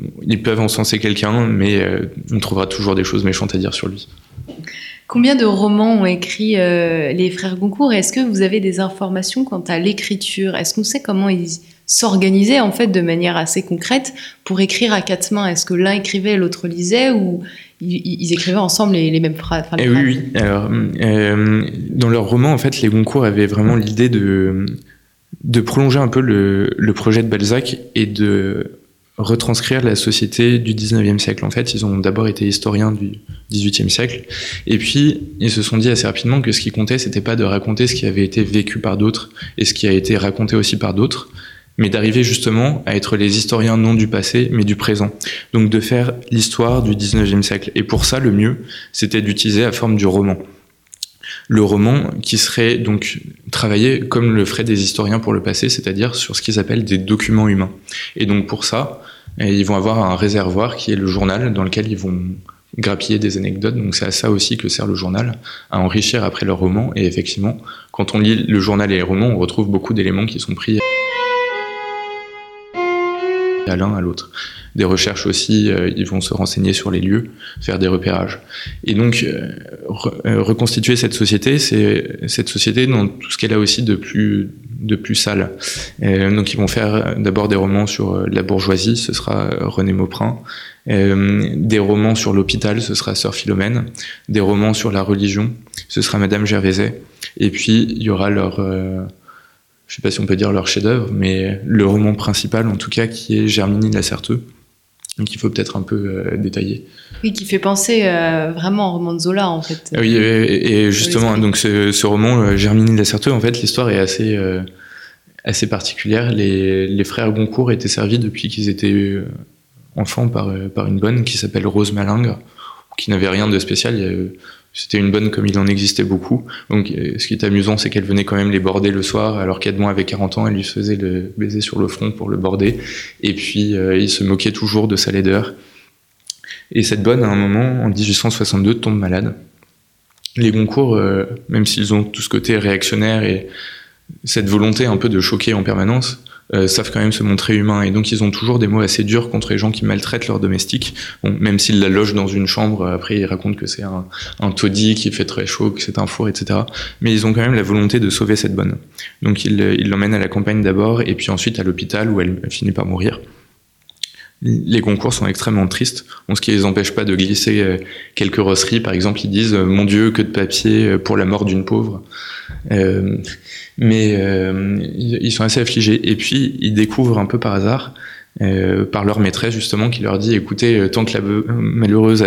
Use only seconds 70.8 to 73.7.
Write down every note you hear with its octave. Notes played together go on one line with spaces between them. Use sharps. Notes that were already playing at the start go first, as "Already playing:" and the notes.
Already playing: C5
B4
G#4
F4
F#4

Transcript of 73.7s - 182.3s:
à l'un à l'autre. Des recherches aussi, euh, ils vont se renseigner sur les lieux, faire des repérages. Et donc euh, euh, reconstituer cette société, c'est cette société dans tout ce qu'elle a aussi de plus de plus sale. donc ils vont faire d'abord des romans sur la bourgeoisie, ce sera René Mauprin. Euh, des romans sur l'hôpital, ce sera Sœur Philomène. Des romans sur la religion, ce sera Madame Gervaiset. Et puis, il y aura leur, euh, je sais pas si on peut dire leur chef-d'œuvre, mais le roman principal, en tout cas, qui est Germinie de la Certeux. Donc il faut peut-être un peu euh, détailler. Oui, qui fait penser vraiment au roman de Zola en fait. Oui, et, justement, donc ce, ce roman Germinie de la Certeux, en fait, l'histoire est assez assez particulière. Les, les, frères Goncourt étaient servis depuis qu'ils étaient enfant par, euh, par une bonne qui s'appelle Rose Malingre, qui n'avait rien de spécial. C'était une bonne comme il en existait beaucoup. Donc, euh, ce qui est amusant, c'est qu'elle venait quand même les border le soir, alors qu'Edmond avait 40 ans, elle lui faisait le baiser sur le front pour le border. Et puis, euh, il se moquait toujours de sa laideur. Et cette bonne, à un moment, en 1862, tombe malade. Les Goncourt, même s'ils ont tout ce côté réactionnaire et cette volonté un peu de choquer en permanence, euh, savent quand même se montrer humains. Et donc, ils ont toujours des mots assez durs contre les gens qui maltraitent leurs domestiques. Bon, même s'ils la logent dans une chambre, après, ils racontent que c'est un, un taudis qui fait très chaud, que c'est un four, etc. Mais ils ont quand même la volonté de sauver cette bonne. Donc, ils l'emmènent à la campagne d'abord, et puis ensuite à l'hôpital où elle finit par mourir. Les concours sont extrêmement tristes, ce qui les empêche pas de glisser euh, quelques rosseries. Par exemple, ils disent euh, Mon Dieu, que de papier pour la mort d'une pauvre. Euh, mais euh, ils sont assez affligés. Et puis, ils découvrent un peu par hasard, euh, par leur maîtresse justement, qui leur dit écoutez, euh, tant que la malheureuse a